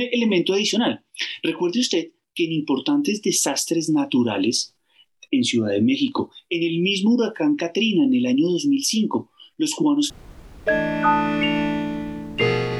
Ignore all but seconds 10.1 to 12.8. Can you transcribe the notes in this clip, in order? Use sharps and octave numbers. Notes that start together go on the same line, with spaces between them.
E3 A3 D4 A4 D#5 G#6
A5 D#6 F#6
C#7 F7
B2 F3 G#4 A#4 C7 F7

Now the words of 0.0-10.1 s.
elemento adicional, recuerde usted que en importantes desastres naturales en Ciudad de México, en el mismo huracán Katrina en el año 2005, los cubanos